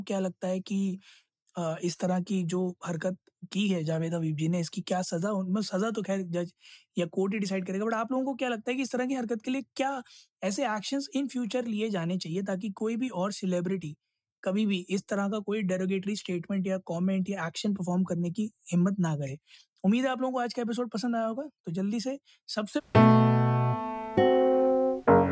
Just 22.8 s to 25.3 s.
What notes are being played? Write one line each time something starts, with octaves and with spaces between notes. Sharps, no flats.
B2 A3
C4 F#4
F#1 A#3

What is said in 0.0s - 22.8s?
क्या लगता है कि इस तरह की जो हरकत की है जावेद हबीब जी ने, इसकी क्या सजा मतलब सजा तो खैर जज या कोर्ट ही डिसाइड करेगा, बट आप लोगों को क्या लगता है कि इस तरह की हरकत के लिए क्या ऐसे एक्शंस इन फ्यूचर लिए जाने चाहिए ताकि कोई भी और सेलिब्रिटी कभी भी इस तरह का कोई डेरोगेटरी स्टेटमेंट या कमेंट या एक्शन परफॉर्म करने की हिम्मत ना करे? उम्मीद है आप लोगों को आज का एपिसोड पसंद आया होगा तो जल्दी से सबसे